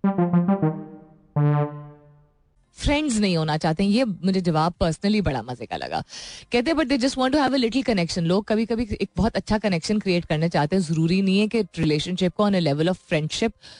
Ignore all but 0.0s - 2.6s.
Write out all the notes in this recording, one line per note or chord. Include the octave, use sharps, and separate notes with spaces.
G3
F3
F3
G3
D#3
D3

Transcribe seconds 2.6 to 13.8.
friends नहीं होना चाहते हैं। ये मुझे जवाब पर्सनली बड़ा मज़े का लगा। कहते हैं but they just want to have a little connection लोग कभी कभी एक बहुत अच्छा कनेक्शन क्रिएट करना चाहते हैं। ज़रूरी नहीं है कि रिलेशनशिप को on a level of friendship